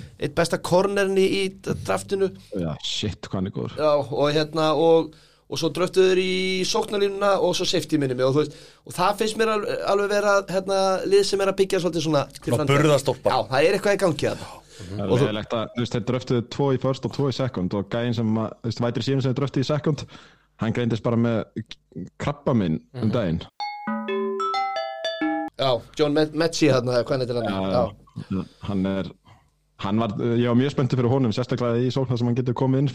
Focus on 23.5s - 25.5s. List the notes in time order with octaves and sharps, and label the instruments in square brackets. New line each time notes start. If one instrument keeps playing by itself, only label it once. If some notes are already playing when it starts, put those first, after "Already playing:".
[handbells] G#5
A3
G4
E6
G5
E5
E5
D#4